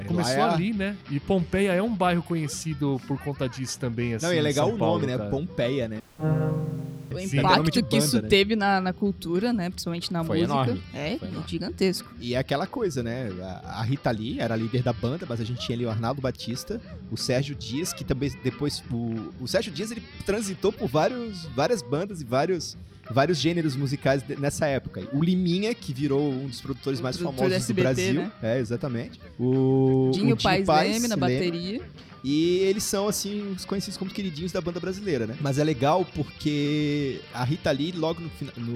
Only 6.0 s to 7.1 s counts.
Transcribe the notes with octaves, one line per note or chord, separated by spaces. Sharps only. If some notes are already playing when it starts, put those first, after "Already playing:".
F2 C3 D#3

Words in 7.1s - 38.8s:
O Sim. É impacto que isso banda, né? teve na, na cultura, né? Principalmente na Foi música. enorme. É, Foi é enorme. gigantesco. E é aquela coisa, né? A, a Rita Lee era a líder da banda, mas a gente tinha ali o Arnaldo Batista, o Sérgio Dias, que também depois. O, o Sérgio Dias ele transitou por vários, várias bandas e vários, vários gêneros musicais de- nessa época. O Liminha, que virou um dos produtores O mais produtor famosos SBT, do Brasil. né? É, exatamente. O, Dinho o Paz Leme na Leme. E eles são, assim, os conhecidos como queridinhos da banda brasileira, né? Mas é legal porque a Rita Lee, logo no final.